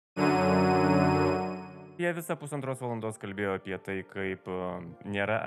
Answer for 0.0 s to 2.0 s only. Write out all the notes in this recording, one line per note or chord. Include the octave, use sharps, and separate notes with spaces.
F#2 D3 F#3 D#7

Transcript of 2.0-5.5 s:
jie visą pusantros valandos kalbėjo apie tai, kaip e, nėra,